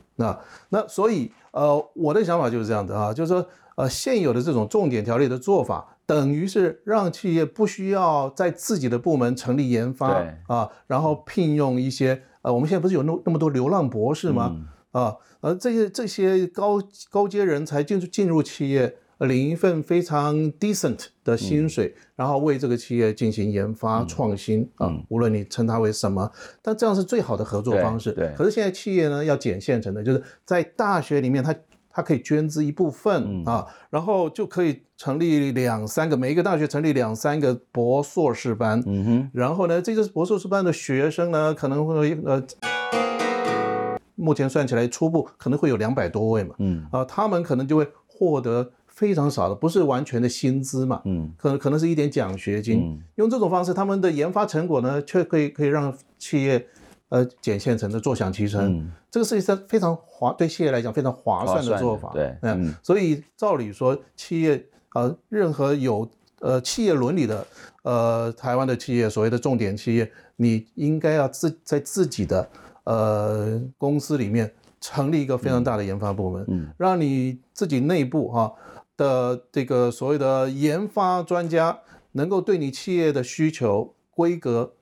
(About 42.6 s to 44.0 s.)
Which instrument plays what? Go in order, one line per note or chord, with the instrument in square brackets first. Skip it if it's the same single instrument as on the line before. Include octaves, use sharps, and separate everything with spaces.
[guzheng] B4 C#5 D5 F#5 G#5
A#3 C4 F4 G#4 F5
F#3 A#3 B3 F#4 C5 E5
A2 C#3 F#3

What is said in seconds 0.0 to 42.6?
那那所以呃我的想法就是这样的啊，就是说呃现有的这种重点条例的做法，等于是让企业不需要在自己的部门成立研发对啊，然后聘用一些呃我们现在不是有那那么多流浪博士吗？嗯、啊，而这些这些高高阶人才进入进入企业。领一份非常 decent 的薪水，嗯、然后为这个企业进行研发创新啊，嗯、无论你称它为什么，但这样是最好的合作方式。对。对，可是现在企业呢，要捡现成的，就是在大学里面它，它它可以捐资一部分、嗯、啊，然后就可以成立两三个，每一个大学成立两三个博硕士班。嗯哼，然后呢，这个博硕士班的学生呢，可能会呃，